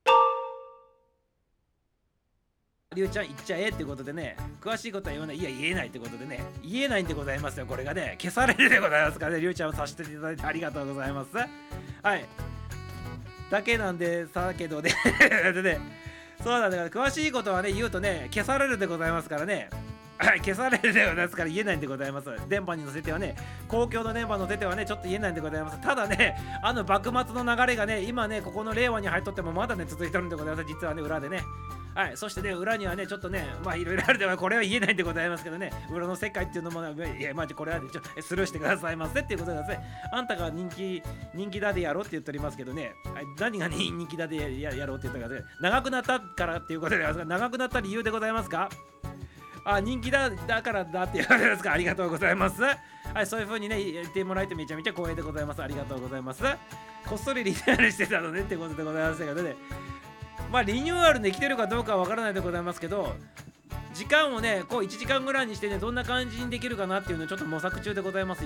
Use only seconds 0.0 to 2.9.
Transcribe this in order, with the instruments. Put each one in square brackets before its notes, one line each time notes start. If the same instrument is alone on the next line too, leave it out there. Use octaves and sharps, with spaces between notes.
[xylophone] A#4 C5 A5 A#5 D6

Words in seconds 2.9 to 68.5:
りゅうちゃん言っちゃえってことでね、詳しいことは言わない。いや、言えないってことでね、言えないんでございますよ。これがね、消されるでございますからね、りゅうちゃんをさせていただいてありがとうございます。はい。だけなんで、さけどね、でね、そうなんだから、詳しいことはね、言うとね、消されるでございますからね。消されるでございますから言えないんでございます。電波に乗せてはね、公共の電波に乗せてはね、ちょっと言えないんでございます。ただね、あの幕末の流れがね、今ね、ここの令和に入っとってもまだね、続いてるんでございます。実はね、裏でね。はい、そしてね、裏にはね、ちょっとね、まあいろいろあるでは、これは言えないんでございますけどね、裏の世界っていうのも、いや、まあこれはね、ちょスルーしてくださいませっていうことでですね、あんたが人気、人気だでやろうって言っておりますけどね、はい、何が人気だでやろうって言ったかで、長くなったからっていうことで、長くなった理由でございますか？あ人気だだからだって言われますか。ありがとうございます。はいそういう風にね言ってもらえてめちゃめちゃ光栄でございます。ありがとうございます。こっそりリニューアルしてたのねってことでございましたけどね。まあリニューアルできてるかどうかはわからないでございますけど 時間をねこう1時間ぐらいにしてねどんな感じにできるかなっていうのをちょっと模索中でございます。